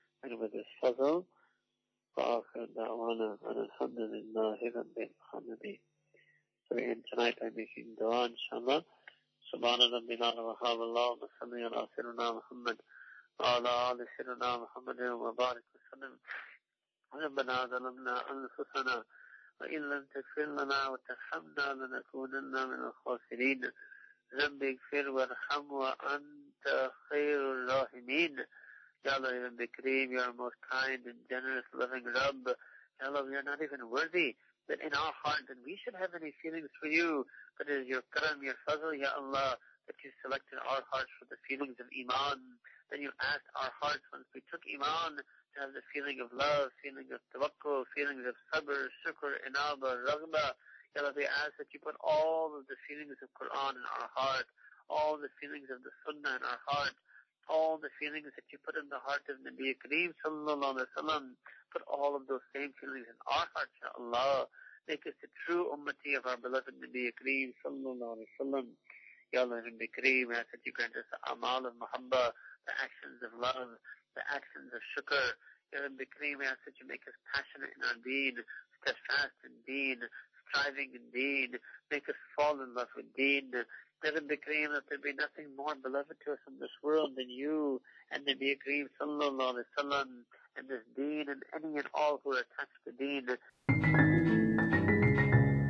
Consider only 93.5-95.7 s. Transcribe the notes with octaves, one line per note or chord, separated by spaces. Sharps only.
G#1 C7
D#3 B6
G#6
G#1 A6
E3
A3
E3
E3 A6
G2 A#6
G#3 B6
C#2 C7
C#3 A#6
C#2 A6